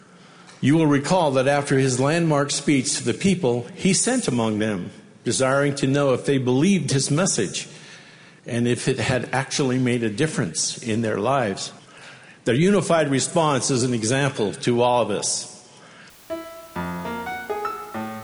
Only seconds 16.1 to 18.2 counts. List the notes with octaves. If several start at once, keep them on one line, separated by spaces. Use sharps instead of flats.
E4
F2
A#3
F#5
G#4
E6
A2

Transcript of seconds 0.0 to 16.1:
You will recall that after his landmark speech to the people, he sent among them desiring to know if they believed his message and if it had actually made a difference in their lives. Their unified response is an example to all of us.